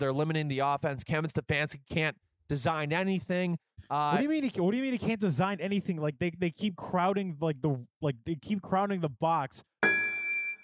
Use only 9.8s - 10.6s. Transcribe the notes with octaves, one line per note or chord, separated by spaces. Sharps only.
G#6 D7